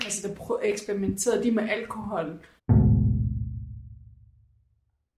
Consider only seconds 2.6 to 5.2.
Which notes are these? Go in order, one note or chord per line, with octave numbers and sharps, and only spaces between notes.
A1 D2 G#2 B2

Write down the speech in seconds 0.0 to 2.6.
klasse, der eksperimenterede de med alkohol.